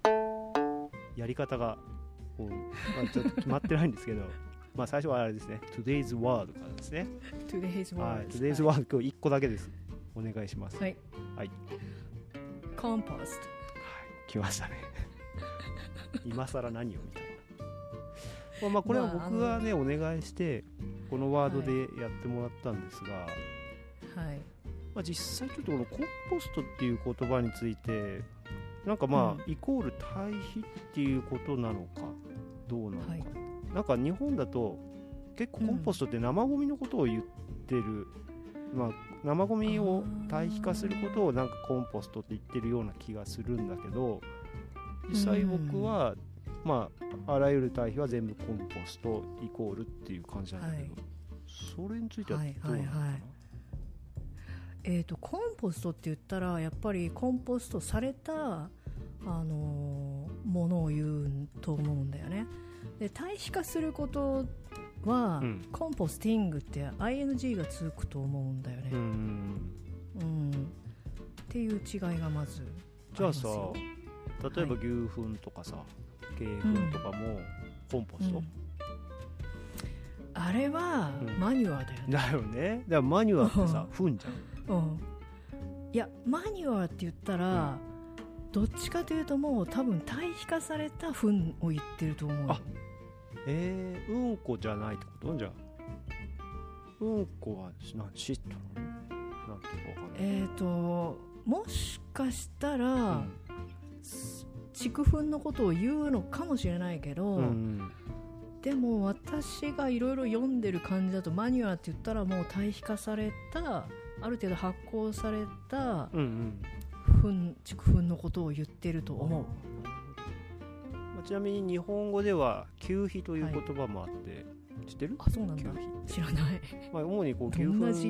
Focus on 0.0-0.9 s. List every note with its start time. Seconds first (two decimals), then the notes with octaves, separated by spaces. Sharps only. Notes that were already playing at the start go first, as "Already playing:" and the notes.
0.05 A3
0.55 D3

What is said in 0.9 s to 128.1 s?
やり方がこう、まあ、ちょっと決まってないんですけどまあ最初はあれですね。Today's Word からですね。Today's Word、はい、Today's Word 今日1個だけです。お願いします。はい、はい、コンポスト来ましたね。今更何をみた？いな、まあ、まあこれは僕がね、お願いしてこのワードでやってもらったんですが、はい。まあ、実際ちょっとこのコンポストっていう言葉についてなんかまあ、うん。イコール対比っていうことなのかどうなのか、はい。なんか日本だと結構コンポストって生ゴミのことを言ってる、まあ、生ゴミを対比化することをなんかコンポストって言ってるような気がするんだけど実際僕は、まああらゆる対比は全部コンポストイコールっていう感じなんだけど、はい。それについてはどうなのかな、はいはいはい。えー、とコンポストって言ったらやっぱりコンポストされた、あのーものを言うと思うんだよね。で対比化することは、うん。コンポスティングって ING がつくと思うんだよね、うん うんっていう違いがまずじゃあさ例えば牛糞とかさ鶏糞とかもコンポスト、うん。あれはうん。マニュアだよ。ね、だよね。だからマニュアってさ糞じゃん。うん、いやマニュアって言ったら、どっちかというともう多分対比化された糞を言ってると思うよあえー、うんこじゃないってこと？じゃあ。うんこは何？シットなの？なんていうかわかんない、えっ、ともしかしたら、うん畜糞のことを言うのかもしれないけど、うんでも私がいろいろ読んでる感じだとマニュアって言ったらもう対比化されたある程度発酵されたうんうん糞畜糞のことを言ってると思う。まあちなみに日本語では給皮という言葉もあって、知ってる？あそうなんだ。知らない。まあ、主にこう牛どんな字？